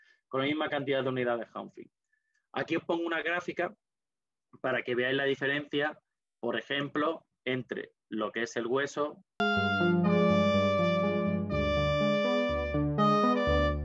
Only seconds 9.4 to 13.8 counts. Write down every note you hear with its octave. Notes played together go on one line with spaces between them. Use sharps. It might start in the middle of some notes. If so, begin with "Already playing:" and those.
Already playing: G#3 F5
G2
F3
G#3 D5
G2
G2
F3
G#3
G2
D2 D5
D3
G#3
B3
D2
D3
G#3 D#5
B3
D5
D2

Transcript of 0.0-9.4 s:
con la misma cantidad de unidades Humphrey. Aquí os pongo una gráfica para que veáis la diferencia, por ejemplo, entre lo que es el hueso